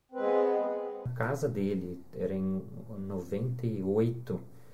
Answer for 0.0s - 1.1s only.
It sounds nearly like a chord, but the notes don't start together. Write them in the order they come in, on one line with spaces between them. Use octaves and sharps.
C4 B4 G#3 G#4 B3